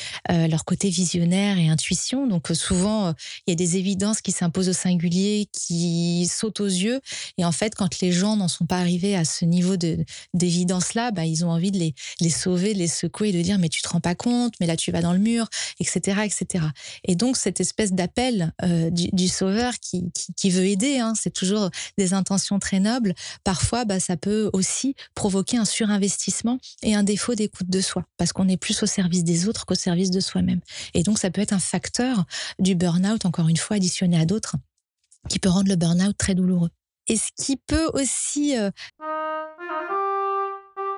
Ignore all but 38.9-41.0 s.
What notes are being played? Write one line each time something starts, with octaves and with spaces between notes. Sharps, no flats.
D#4
F4
D#4
F4
G4
G4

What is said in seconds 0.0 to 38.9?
euh, leur côté visionnaire et intuition. Donc euh, souvent, euh, il y a des évidences qui s'imposent aux singuliers, qui sautent aux yeux. Et en fait, quand les gens n'en sont pas arrivés à ce niveau d'évidence-là, bah, ils ont envie de les, sauver, de les secouer de dire mais tu te rends pas compte, mais là tu vas dans le mur, etc., etc. Et donc cette espèce d'appel du, sauveur qui veut aider, hein, c'est toujours des intentions très nobles. Parfois, bah, ça peut aussi provoquer un surinvestissement et un défaut d'écoute de soi, parce qu'on est plus au service des autres qu'au service de soi-même. Et donc, ça peut être un facteur du burn-out, encore une fois, additionné à d'autres, qui peut rendre le burn-out très douloureux. Et ce qui peut aussi euh,